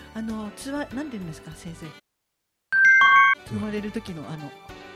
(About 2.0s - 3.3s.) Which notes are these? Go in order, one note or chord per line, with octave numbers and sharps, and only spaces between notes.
G6
C7
C#6
C#7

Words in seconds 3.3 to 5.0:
生まれる時のあの